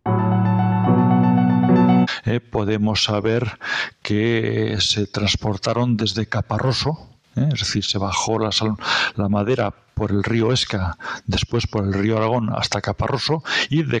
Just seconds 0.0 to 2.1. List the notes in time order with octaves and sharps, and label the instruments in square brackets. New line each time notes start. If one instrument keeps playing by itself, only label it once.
[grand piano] A2 F#3 F#5
A5
F#5
A5
F#5
A5
B2 F#3 F#5
A5
F#5
A5
F#5
A5
F#5
B2 F#3
A5
F#5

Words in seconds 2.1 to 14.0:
eh, podemos saber que se transportaron desde Caparroso ¿eh? es decir, se bajó la, la madera por el río Esca, después por el río Aragón hasta Caparroso, y de